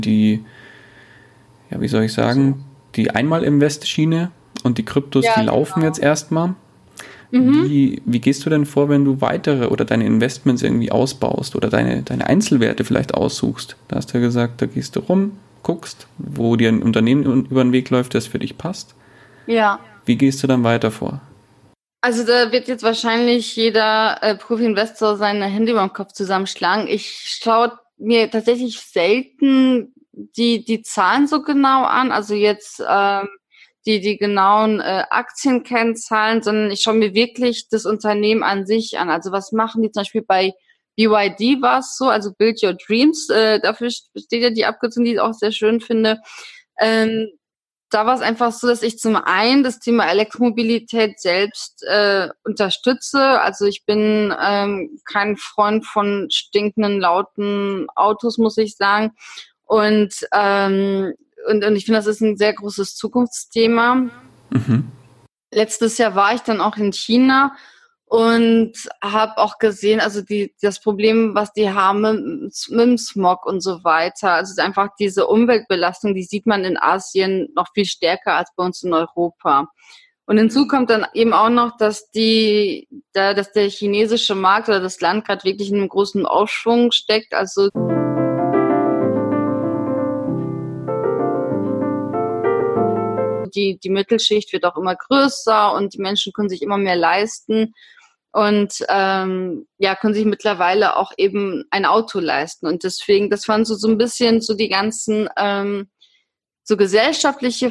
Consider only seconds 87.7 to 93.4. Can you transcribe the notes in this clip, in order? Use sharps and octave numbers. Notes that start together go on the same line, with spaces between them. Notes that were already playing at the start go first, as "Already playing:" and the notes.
C3 F3 A3 C4
E4
D4
C4 E4
D4 F4
E4 G4
D4 F4
C4 E4
A2 G3 C4
D4
D4
C4
E4
D4
C4
D4
C3 E3 G3
A4 C5
G4 A#4
D4 F4
C4
A2 G3 D4
C4
D4
F4 A4
F4 A4
G4 A#4
G4 A#4
A2 G3 F4 A4
F4 A4
A4 C5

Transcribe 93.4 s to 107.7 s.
die, die Mittelschicht wird auch immer größer und die Menschen können sich immer mehr leisten und ähm, ja, können sich mittlerweile auch eben ein Auto leisten. Und deswegen, das waren so, so ein bisschen so die ganzen ähm, so gesellschaftliche